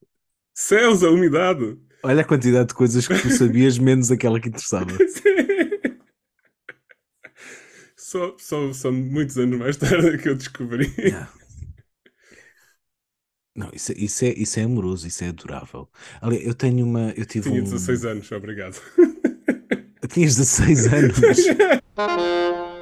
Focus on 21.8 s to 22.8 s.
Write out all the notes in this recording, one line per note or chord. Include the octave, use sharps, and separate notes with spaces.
G#3
F4
F3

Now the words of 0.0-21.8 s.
Céus, a umidade. Olha a quantidade de coisas que tu sabias, menos aquela que interessava. Só, só, só muitos anos mais tarde é que eu descobri. Não, isso, isso, é, isso é amoroso, isso é adorável. Ali, eu tenho uma. Eu tive Tinha um... 16 anos, obrigado. Tinhas 16 anos.